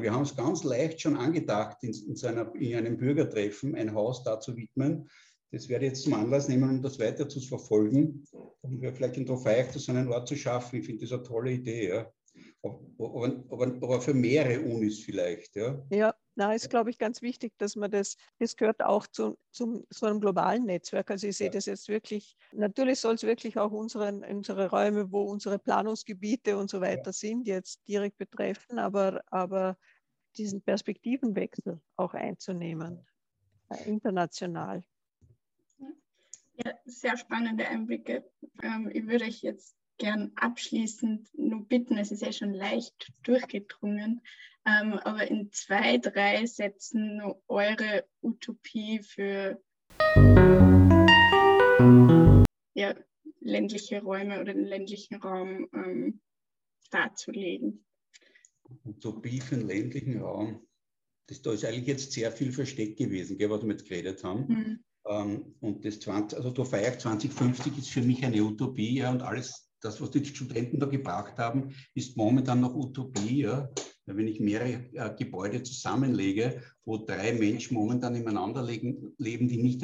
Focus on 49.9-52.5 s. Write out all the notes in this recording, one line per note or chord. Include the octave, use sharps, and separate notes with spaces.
D#5
G1
F#3
F#2
E4
A#5
G4
B4
B2
E3
G1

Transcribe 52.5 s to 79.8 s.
ja, ländliche Räume oder den ländlichen Raum ähm, darzulegen. Utopie für den ländlichen Raum. Das, da ist eigentlich jetzt sehr viel versteckt gewesen, gell, was wir jetzt geredet haben. Mhm. Ähm, und das 20, also der Feiertag 2050 ist für mich eine Utopie, ja, und alles, das, was die Studenten da gebracht haben, ist momentan noch Utopie, ja. Wenn ich mehrere äh, Gebäude zusammenlege, wo drei Menschen momentan nebeneinander leben, leben, die nicht